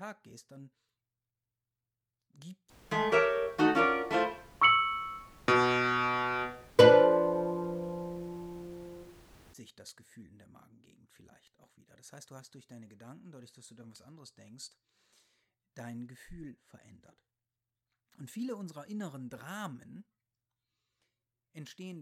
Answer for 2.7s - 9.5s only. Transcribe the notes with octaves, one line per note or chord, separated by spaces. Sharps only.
G#3 A3
G4 A#4 C#5 E5
A3 D#4 F#4 A4
C#4 F4 A#4 D5
A3 E4 F4 C5
C#6 E6 C#7 F#7
B2
F3 D4 B4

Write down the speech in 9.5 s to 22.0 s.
sich das Gefühl in der Magengegend vielleicht auch wieder. Das heißt, du hast durch deine Gedanken, dadurch, dass du dann was anderes denkst, dein Gefühl verändert. Und viele unserer inneren Dramen entstehen